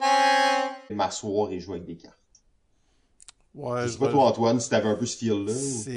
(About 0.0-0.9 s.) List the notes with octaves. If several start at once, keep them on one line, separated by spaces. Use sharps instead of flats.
C4 C#4 G#5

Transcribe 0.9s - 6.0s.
m'asseoir et jouer avec des cartes. Ouais, je sais pas toi, Antoine, si t'avais un peu ce feel-là. C'est